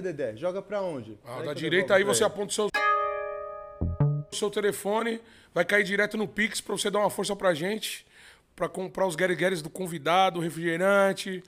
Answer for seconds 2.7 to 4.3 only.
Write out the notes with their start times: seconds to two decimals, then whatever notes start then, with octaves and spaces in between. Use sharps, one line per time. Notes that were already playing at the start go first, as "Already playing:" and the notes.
2.74 G#4 D5 D#5
3.81 F1
4.00 D3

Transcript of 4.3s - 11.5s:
seu telefone, vai cair direto no Pix pra você dar uma força pra gente. Pra comprar os guerigueres do convidado, refrigerante.